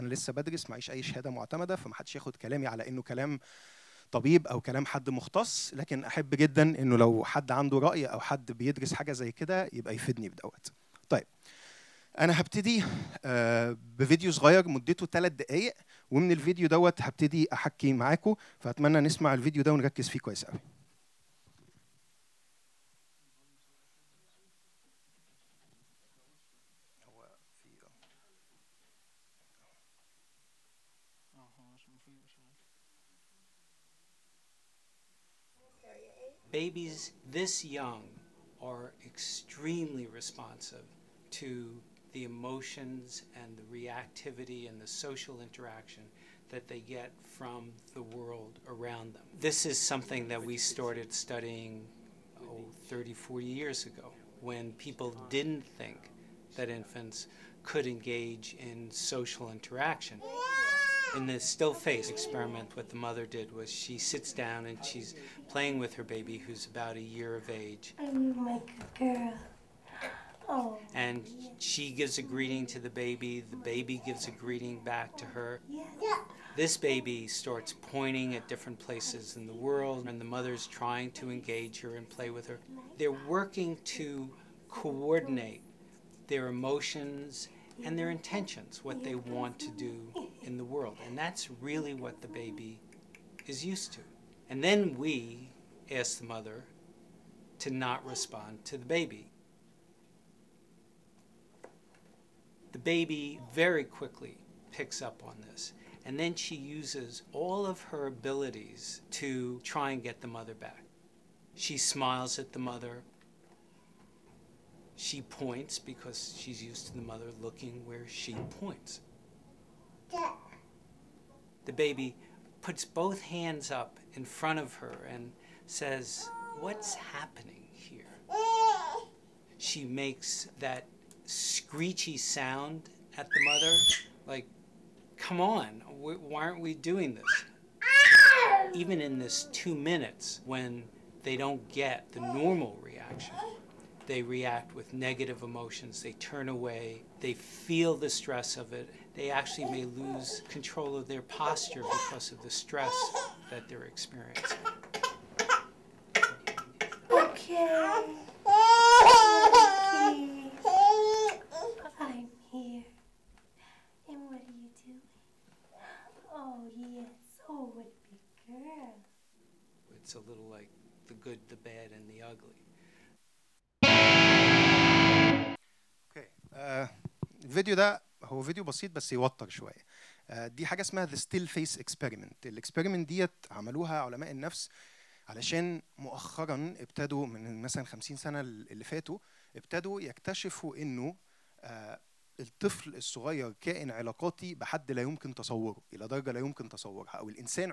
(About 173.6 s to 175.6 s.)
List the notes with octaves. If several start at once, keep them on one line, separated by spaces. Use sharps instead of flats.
C#4 E4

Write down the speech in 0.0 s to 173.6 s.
أنا لسه بدرس معيش أي شهادة معتمدة فمحدش ياخد كلامي على إنه كلام طبيب أو كلام حد مختص. لكن أحب جدا إنه لو حد عنده رأي أو حد بيدرس حاجة زي كده يبقى يفيدني بدوت طيب أنا هبتدي آه، بفيديو صغير مدته ثلاث دقائق ومن الفيديو دوت هبتدي احكي معاكم فاتمنى نسمع الفيديو ده ونركز فيه كويس قوي. Babies this young are extremely responsive to the emotions and the reactivity and the social interaction that they get from the world around them. This is something that we started studying oh, 30, 40 years ago when people didn't think that infants could engage in social interaction. In the still face experiment, what the mother did was she sits down and she's playing with her baby who's about a year of age. I'm like a girl. Oh. And she gives a greeting to the baby, the baby gives a greeting back to her. Yeah. This baby starts pointing at different places in the world, and the mother's trying to engage her and play with her. They're working to coordinate their emotions and their intentions, what they want to do in the world. And that's really what the baby is used to. And then we ask the mother to not respond to the baby. The baby very quickly picks up on this. And then she uses all of her abilities to try and get the mother back. She smiles at the mother. She points because she's used to the mother looking where she points. The baby puts both hands up in front of her and says, What's happening here? She makes that screechy sound at the mother, like, Come on, why aren't we doing this? Even in this two minutes, when they don't get the normal reaction, they react with negative emotions. They turn away. They feel the stress of it. They actually may lose control of their posture because of the stress that they're experiencing. Okay. Oh, yes. Oh, what a big girl. It's a little like the good, the bad, and the ugly.